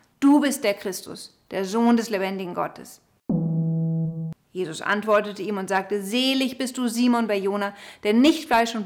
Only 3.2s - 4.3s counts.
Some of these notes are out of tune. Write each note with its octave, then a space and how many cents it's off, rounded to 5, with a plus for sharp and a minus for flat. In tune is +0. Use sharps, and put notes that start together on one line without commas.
E3 -20